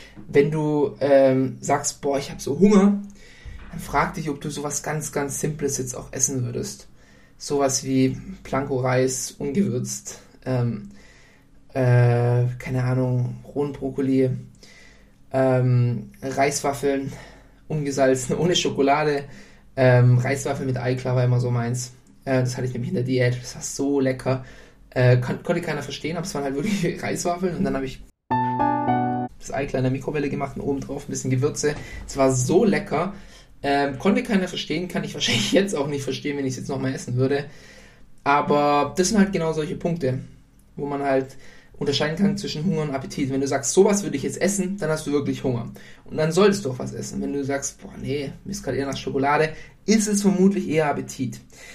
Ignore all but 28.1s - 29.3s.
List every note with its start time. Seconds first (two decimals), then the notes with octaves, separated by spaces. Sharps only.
28.30 B2 A5
28.59 D4 G#5
28.87 B2 F#5